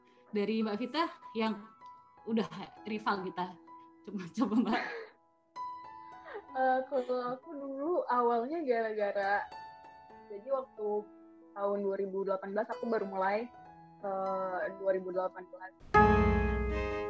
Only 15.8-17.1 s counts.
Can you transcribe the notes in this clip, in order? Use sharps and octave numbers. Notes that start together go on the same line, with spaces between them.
B1 F2 G#2 A3 G#4
D#4 C5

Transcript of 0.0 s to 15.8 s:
Dari Mbak Vita yang udah rival kita. Coba coba Mbak Uh, kalau aku dulu awalnya gara-gara jadi waktu tahun 2018 aku baru mulai uh, 2018